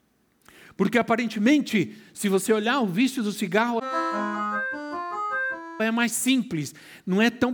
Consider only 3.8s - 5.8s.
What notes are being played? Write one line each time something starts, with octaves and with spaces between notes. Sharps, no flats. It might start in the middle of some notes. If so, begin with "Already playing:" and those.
Already playing: C4
E4
G#3
G#4
C5
D4
F4
G#4
C5
E4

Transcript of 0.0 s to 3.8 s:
Porque aparentemente, se você olhar o vício do cigarro